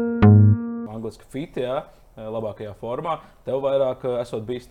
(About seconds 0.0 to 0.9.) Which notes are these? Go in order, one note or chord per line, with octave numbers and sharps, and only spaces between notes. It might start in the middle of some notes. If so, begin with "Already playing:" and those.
Already playing: A#3
G#2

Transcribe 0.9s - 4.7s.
angliski fit, jā, labākajā formā. Tev vairāk esot bijis